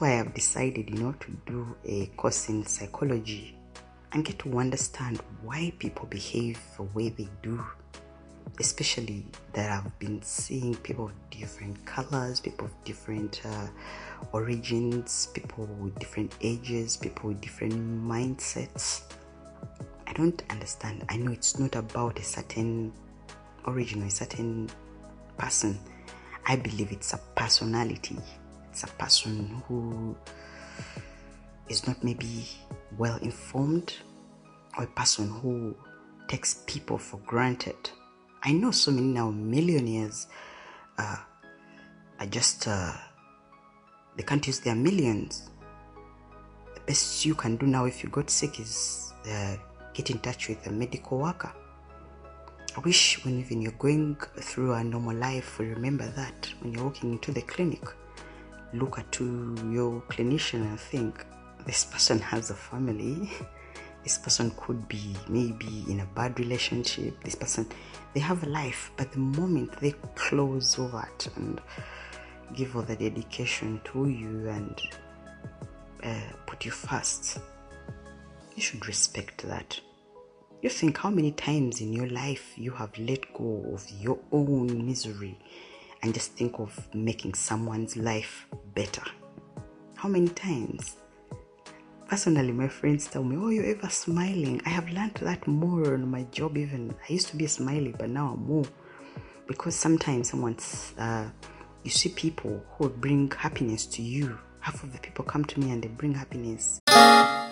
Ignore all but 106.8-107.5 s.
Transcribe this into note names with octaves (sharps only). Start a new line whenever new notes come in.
A#3 C#4 D4 G#4